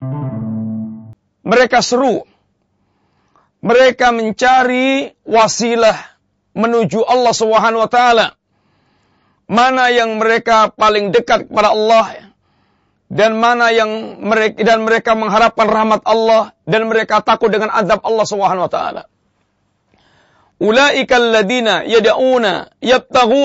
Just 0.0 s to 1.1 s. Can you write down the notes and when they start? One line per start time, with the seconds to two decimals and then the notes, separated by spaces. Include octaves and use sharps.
0.02 C3
0.12 D3
0.22 C3
0.32 A2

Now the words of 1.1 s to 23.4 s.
mereka seru mereka mencari wasilah menuju Allah Subhanahu wa taala. Mana yang mereka paling dekat kepada Allah dan mana yang mereka dan mereka mengharapkan rahmat Allah dan mereka takut dengan azab Allah Subhanahu wa taala. Ulaika alladziina yad'una